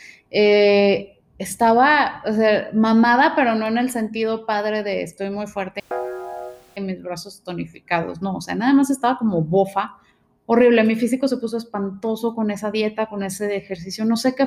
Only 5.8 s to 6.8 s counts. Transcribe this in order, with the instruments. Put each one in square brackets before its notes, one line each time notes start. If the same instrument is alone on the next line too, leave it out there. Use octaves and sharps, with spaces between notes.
[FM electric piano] F#4 B4 D#5 F5 G5 G#5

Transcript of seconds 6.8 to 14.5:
y mis brazos tonificados, no, o sea, nada más estaba como bofa, horrible, mi físico se puso espantoso con esa dieta, con ese ejercicio, no sé qué